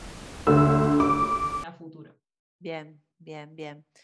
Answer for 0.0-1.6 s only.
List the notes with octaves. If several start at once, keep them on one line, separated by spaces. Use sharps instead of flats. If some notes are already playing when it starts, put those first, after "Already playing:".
D2 D3 A3 E6
D6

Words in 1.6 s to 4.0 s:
a futuro. Bien, bien, bien.